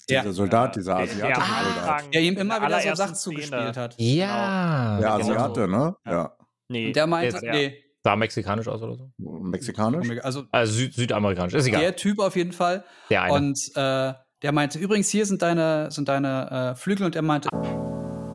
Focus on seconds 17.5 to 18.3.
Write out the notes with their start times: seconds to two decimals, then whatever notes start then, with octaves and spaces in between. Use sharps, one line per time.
17.52 E2 B2 A3 C#4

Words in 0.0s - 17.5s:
Ja. Dieser Soldat, dieser Der- asiatische der Soldat. Der ihm immer der wieder so Sachen zugespielt hat. Ja. Der genau. Asiate, ne? Ja. Ja. Nee, Und der meinte, der- nee, Sah mexikanisch aus oder so? Mexikanisch. also Also Süd südamerikanisch. Ist egal. der Typ auf jeden Fall. Der eine. Und äh, der meinte, übrigens, hier sind deine, sind deine äh, Flügel und er meinte,